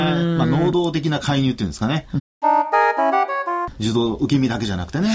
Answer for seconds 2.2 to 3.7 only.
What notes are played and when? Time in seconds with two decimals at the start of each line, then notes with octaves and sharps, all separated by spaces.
2.43 D4 D#4
2.73 G#4 A#4 D#5 G#5
2.98 C#4 E4
3.12 G4 F#5
3.29 C#5
3.47 F4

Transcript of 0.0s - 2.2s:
まあ、能動的な介入っていうんですかね。